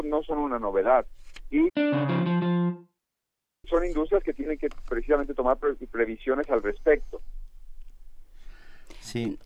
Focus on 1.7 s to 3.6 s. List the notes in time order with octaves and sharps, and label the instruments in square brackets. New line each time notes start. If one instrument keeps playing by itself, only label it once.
[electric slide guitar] D4
C#3
F3
F3
F3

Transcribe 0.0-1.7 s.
no son una novedad y